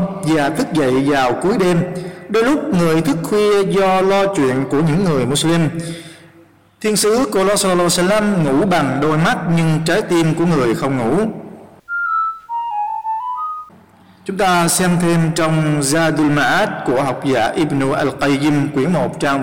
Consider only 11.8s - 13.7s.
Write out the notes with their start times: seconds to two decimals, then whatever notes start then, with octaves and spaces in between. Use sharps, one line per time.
11.89 F6
12.06 E6
12.49 A#5
12.71 G#5
12.87 A5
13.04 A5
13.20 B5
13.36 D#6